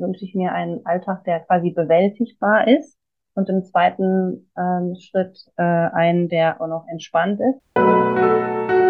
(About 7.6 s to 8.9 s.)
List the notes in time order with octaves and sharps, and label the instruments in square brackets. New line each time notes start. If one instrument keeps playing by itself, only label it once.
[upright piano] B2 F#3 A3 B4
F#4
A4
F#4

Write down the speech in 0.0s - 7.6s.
wünsche ich mir einen Alltag, der quasi bewältigbar ist. Und im zweiten ähm, Schritt äh, einen, der auch noch entspannt ist.